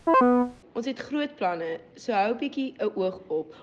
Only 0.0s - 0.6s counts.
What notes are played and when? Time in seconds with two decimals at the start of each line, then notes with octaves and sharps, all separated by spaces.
0.07 E4
0.14 C5
0.21 B3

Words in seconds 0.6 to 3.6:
Ons het groot planne, so hou 'n bietjie 'n oog op